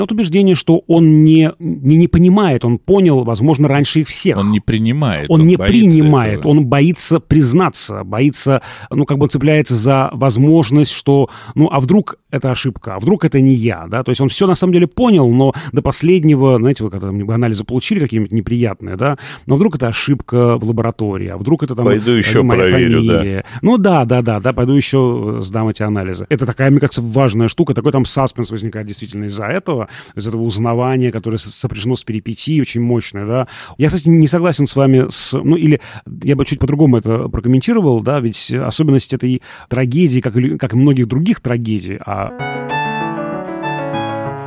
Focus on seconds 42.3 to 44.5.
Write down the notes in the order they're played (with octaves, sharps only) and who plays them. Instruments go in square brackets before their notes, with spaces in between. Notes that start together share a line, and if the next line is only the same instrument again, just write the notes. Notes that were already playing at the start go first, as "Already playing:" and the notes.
Already playing: [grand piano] B3
[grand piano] C#3 [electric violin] F#5
[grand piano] B3
[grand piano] D3 [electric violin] A5
[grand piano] A3
E3
D4
F#3
E4
[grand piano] D3 [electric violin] A5
[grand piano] C#4
[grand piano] A2 [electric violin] G#5
[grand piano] C#4
C#3